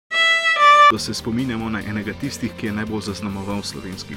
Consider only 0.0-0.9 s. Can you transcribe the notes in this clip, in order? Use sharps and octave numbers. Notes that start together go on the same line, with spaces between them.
E5
D5